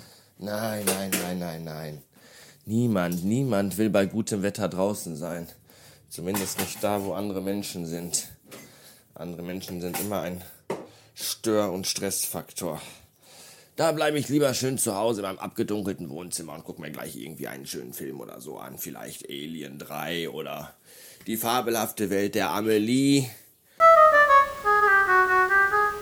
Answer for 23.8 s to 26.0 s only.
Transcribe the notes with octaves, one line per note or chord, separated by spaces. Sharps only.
E5
D#5
D5
C#5
G#4
G#4
G4
F#4
F#4
G4
G#4